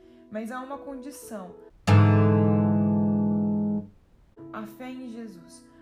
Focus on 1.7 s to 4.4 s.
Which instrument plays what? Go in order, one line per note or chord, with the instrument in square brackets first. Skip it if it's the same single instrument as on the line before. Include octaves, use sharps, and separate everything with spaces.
[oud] G#2 D3 E3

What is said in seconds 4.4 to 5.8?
a fé em Jesus.